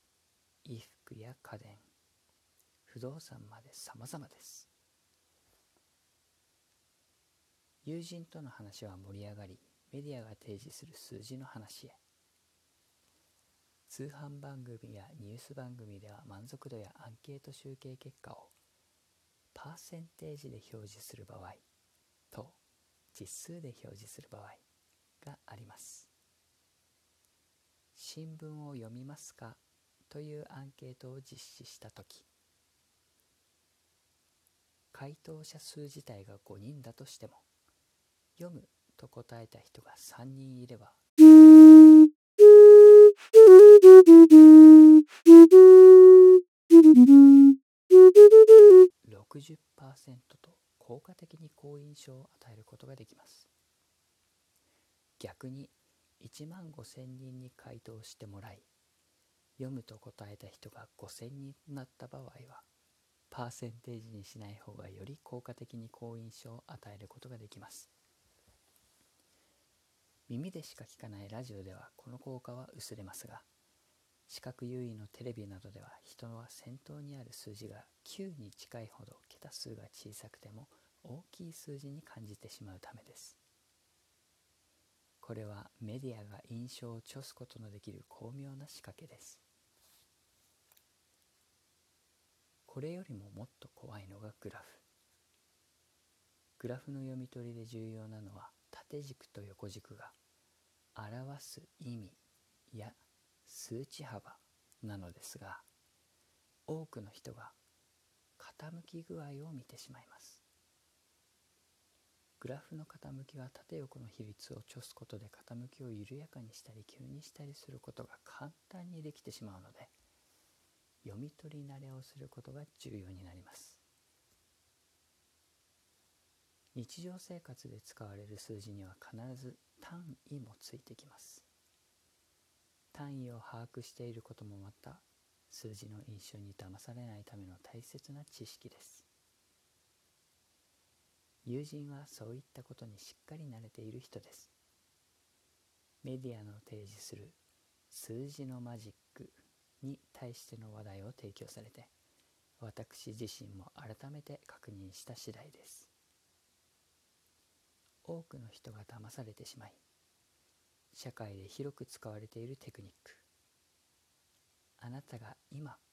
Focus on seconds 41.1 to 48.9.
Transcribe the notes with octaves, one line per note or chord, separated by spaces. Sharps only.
D#4
G#4
A4
F#4
G#4
F#4
E4
D#4
E4
F#4
E4
D#4
B3
C#4
F#4
G#4
A4
A4
G#4
F#4